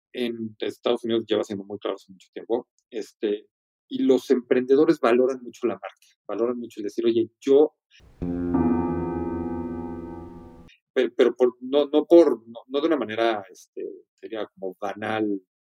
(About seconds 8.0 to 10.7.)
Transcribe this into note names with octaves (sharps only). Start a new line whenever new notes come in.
F2
E2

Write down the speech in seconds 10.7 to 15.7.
pero, por, no, no por, no, de una manera, este, sería como banal,